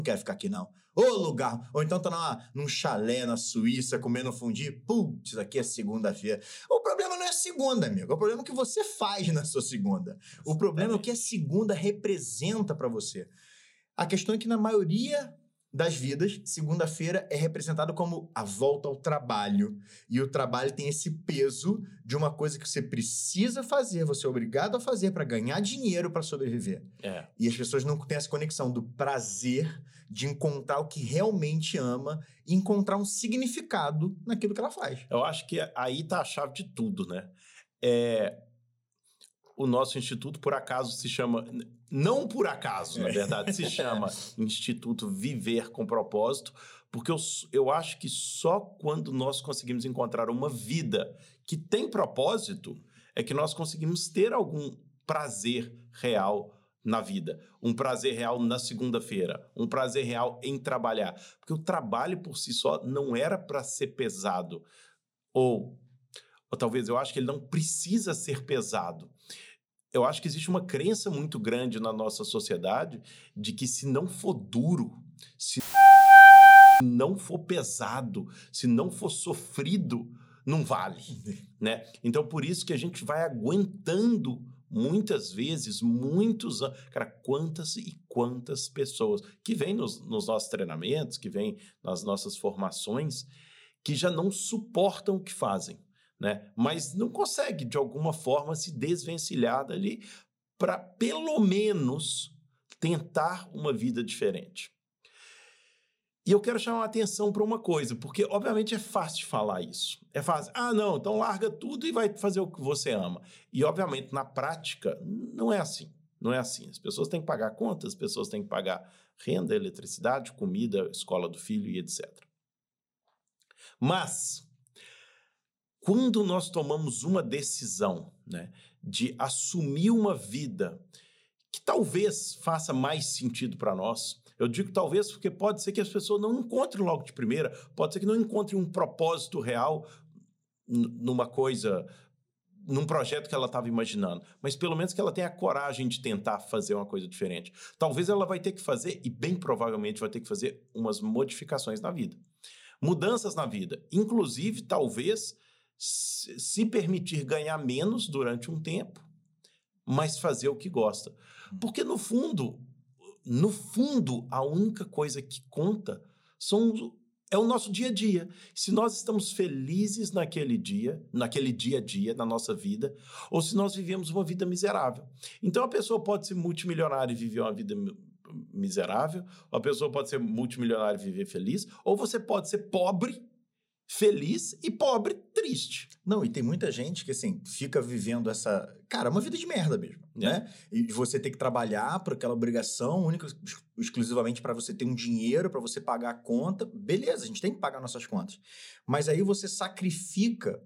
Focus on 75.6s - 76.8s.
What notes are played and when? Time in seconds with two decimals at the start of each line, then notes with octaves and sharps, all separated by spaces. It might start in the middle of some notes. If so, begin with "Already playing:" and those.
75.75 G5
76.07 G5
76.39 G5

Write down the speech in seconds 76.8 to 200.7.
não for pesado, se não for sofrido, não vale, né? Então por isso que a gente vai aguentando muitas vezes, muitos anos. Cara, quantas e quantas pessoas que vêm nos, nos nossos treinamentos, que vêm nas nossas formações, que já não suportam o que fazem né? Mas não consegue, de alguma forma, se desvencilhar dali para, pelo menos, tentar uma vida diferente. E eu quero chamar a atenção para uma coisa, porque obviamente é fácil falar isso. É fácil. Ah, não, então larga tudo e vai fazer o que você ama. E obviamente na prática não é assim. Não é assim. As pessoas têm que pagar contas, as pessoas têm que pagar renda, eletricidade, comida, escola do filho e etc. Mas quando nós tomamos uma decisão né, de assumir uma vida que talvez faça mais sentido para nós, eu digo talvez porque pode ser que as pessoas não encontrem logo de primeira, pode ser que não encontrem um propósito real numa coisa, num projeto que ela estava imaginando, mas pelo menos que ela tenha a coragem de tentar fazer uma coisa diferente. Talvez ela vai ter que fazer, e bem provavelmente vai ter que fazer, umas modificações na vida. Mudanças na vida. Inclusive, talvez se permitir ganhar menos durante um tempo, mas fazer o que gosta. Hum. Porque no fundo, no fundo, a única coisa que conta são é o nosso dia a dia. Se nós estamos felizes naquele dia, naquele dia a dia, na nossa vida, ou se nós vivemos uma vida miserável. Então a pessoa pode ser multimilionária e viver uma vida miserável, ou a pessoa pode ser multimilionária e viver feliz, ou você pode ser pobre feliz e pobre triste. Não, e tem muita gente que, assim, fica vivendo essa. Cara, uma vida de merda mesmo, é. né? E você tem que trabalhar por aquela obrigação única, exclusivamente para você ter um dinheiro, para você pagar a conta. Beleza, a gente tem que pagar nossas contas. Mas aí você sacrifica